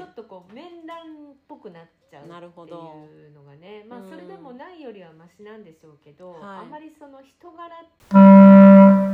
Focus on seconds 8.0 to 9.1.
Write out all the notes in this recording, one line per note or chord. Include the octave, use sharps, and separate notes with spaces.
G3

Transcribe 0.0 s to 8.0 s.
ちょっとこう面談っぽくなっちゃうなるってほどいうのがねまあうんそれでもないよりはマシなんでしょうけど、はい。あまりその人柄